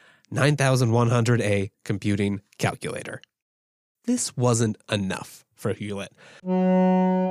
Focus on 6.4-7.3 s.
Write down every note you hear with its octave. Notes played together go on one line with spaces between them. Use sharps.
F#3